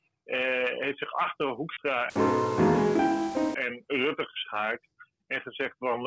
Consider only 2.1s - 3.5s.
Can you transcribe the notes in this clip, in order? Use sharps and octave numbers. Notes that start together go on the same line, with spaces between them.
G#2 B2 D#4 A4 C6
E2 B2 D#3 A3 A#3 G#4
G#3
E4 G5
C4 D#4